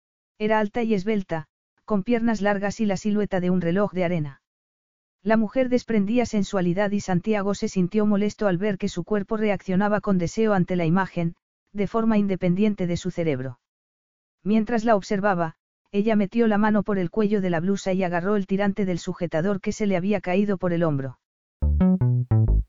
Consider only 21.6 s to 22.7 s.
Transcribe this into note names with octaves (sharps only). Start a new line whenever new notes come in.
D2
F#3
B2
A2
G#1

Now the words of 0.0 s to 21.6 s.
Era alta y esbelta, con piernas largas y la silueta de un reloj de arena. La mujer desprendía sensualidad y Santiago se sintió molesto al ver que su cuerpo reaccionaba con deseo ante la imagen, de forma independiente de su cerebro. Mientras la observaba, ella metió la mano por el cuello de la blusa y agarró el tirante del sujetador que se le había caído por el hombro.